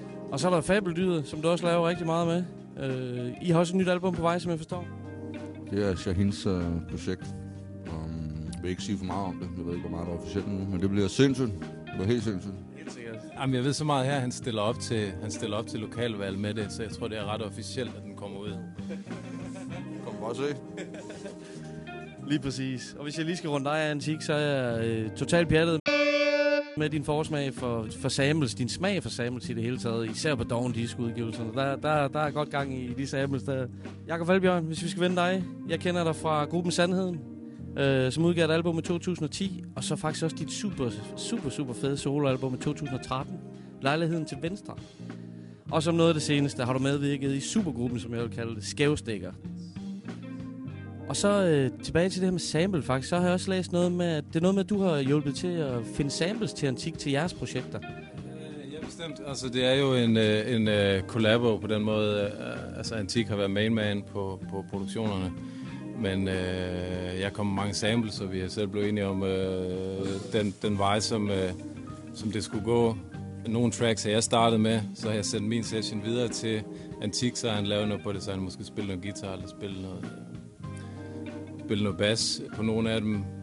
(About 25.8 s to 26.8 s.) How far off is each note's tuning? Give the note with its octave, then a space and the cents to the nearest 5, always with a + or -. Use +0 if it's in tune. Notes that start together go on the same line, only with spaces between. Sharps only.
D4 +0 D5 -45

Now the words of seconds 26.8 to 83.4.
med din forsmag for, for samples, din smag for samples i det hele taget, især på Dawn Disco-udgivelserne. Der, der, der er godt gang i de samples der. Jakob Valbjørn, hvis vi skal vende dig. Jeg kender dig fra gruppen Sandheden, øh, som udgav et album i 2010, og så faktisk også dit super, super, super fede soloalbum i 2013, Lejligheden til Venstre. Og som noget af det seneste har du medvirket i supergruppen, som jeg vil kalde Skævstikker. Og så øh, tilbage til det her med sample faktisk, så har jeg også læst noget med, at det er noget med, at du har hjulpet til at finde samples til Antik til jeres projekter. Øh, ja, bestemt. Altså, det er jo en, øh, en uh, collabo på den måde. Uh, altså, Antik har været mainman på, på produktionerne. Men øh, jeg kom med mange samples, og vi har selv blevet enige om øh, den, den vej, som, øh, som det skulle gå. Nogle tracks har jeg startet med, så har jeg sendt min session videre til Antik, så han lavet noget på det, så han måske spille noget guitar eller spille noget, øh, spille noget bas på nogle af dem.